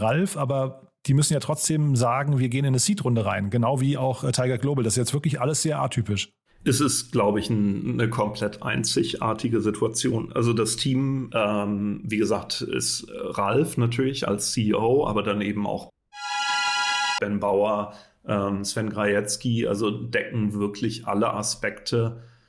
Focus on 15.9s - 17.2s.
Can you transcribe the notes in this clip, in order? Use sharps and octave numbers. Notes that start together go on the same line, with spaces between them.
G#5 B5 F6